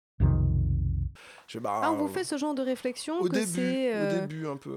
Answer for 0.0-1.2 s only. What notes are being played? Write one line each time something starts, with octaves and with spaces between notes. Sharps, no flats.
B1 F2 C3 D#3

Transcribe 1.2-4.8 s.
je bah, Ah, on vous fait ce genre de réflexion au que début, c'est au début, un peu.